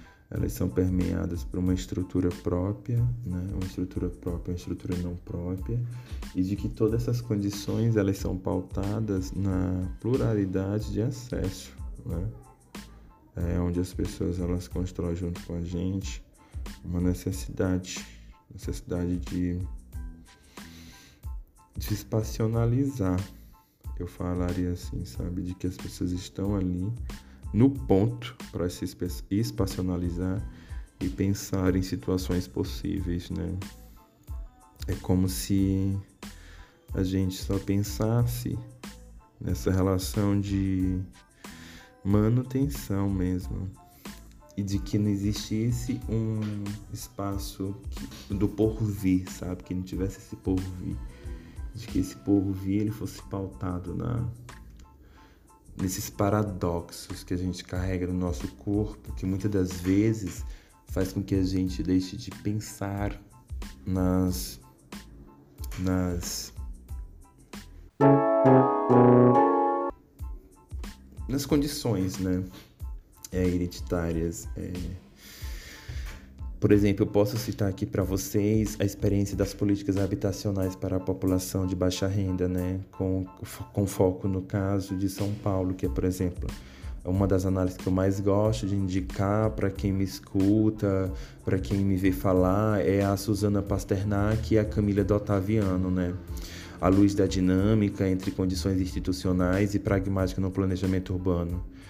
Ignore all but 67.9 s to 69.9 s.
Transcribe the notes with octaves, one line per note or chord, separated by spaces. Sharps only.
C#3 C#4 E4 A4
C3 B3 D#4 G#4 C#5
B2 G3 A#3 C#4
C#4 F4 A4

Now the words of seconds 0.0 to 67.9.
elas são permeadas por uma estrutura própria, né? uma estrutura própria, uma estrutura não própria, e de que todas essas condições elas são pautadas na pluralidade de acesso né? É onde as pessoas elas constroem junto com a gente uma necessidade, necessidade de, de espacionalizar. Eu falaria assim, sabe, de que as pessoas estão ali no ponto para se espacionalizar e pensar em situações possíveis, né? É como se a gente só pensasse nessa relação de manutenção mesmo. E de que não existisse um espaço que, do porvir, sabe? Que não tivesse esse porvir. De que esse porvir ele fosse pautado na, nesses paradoxos que a gente carrega no nosso corpo, que muitas das vezes faz com que a gente deixe de pensar nas nas